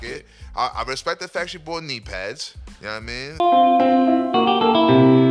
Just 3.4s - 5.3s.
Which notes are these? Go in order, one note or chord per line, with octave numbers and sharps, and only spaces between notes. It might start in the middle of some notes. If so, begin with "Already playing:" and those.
Already playing: F4
C4
C4
E4
A#3 F#4
G4
A#3 A4
E4
C3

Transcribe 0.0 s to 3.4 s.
pocket. I, I respect the fact she bought knee pads. You know what I mean?